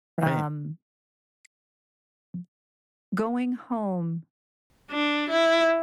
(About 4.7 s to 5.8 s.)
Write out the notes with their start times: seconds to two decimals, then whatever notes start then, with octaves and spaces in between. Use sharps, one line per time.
4.91 D4
5.29 E4